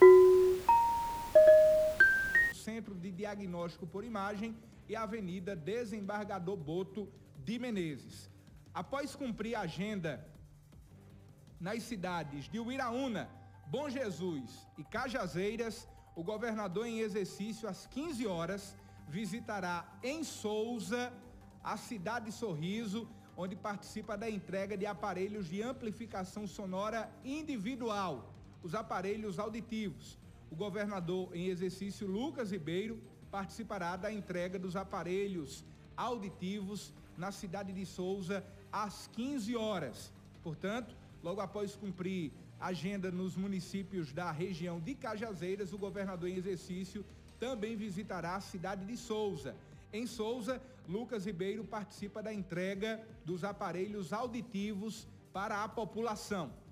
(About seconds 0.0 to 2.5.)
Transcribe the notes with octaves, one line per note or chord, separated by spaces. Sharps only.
F#4
A#5
D#5
D#5
G6
A#6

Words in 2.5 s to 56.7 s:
Centro de Diagnóstico por Imagem, e a Avenida Desembargador Boto de Menezes. Após cumprir a agenda nas cidades de Uiraúna, Bom Jesus e Cajazeiras, o governador em exercício às 15 horas visitará em Souza a cidade Sorriso, onde participa da entrega de aparelhos de amplificação sonora individual, os aparelhos auditivos. O governador em exercício Lucas Ribeiro participará da entrega dos aparelhos auditivos na cidade de Souza às 15 horas. Portanto, logo após cumprir agenda nos municípios da região de Cajazeiras, o governador em exercício também visitará a cidade de Souza. Em Souza, Lucas Ribeiro participa da entrega dos aparelhos auditivos para a população.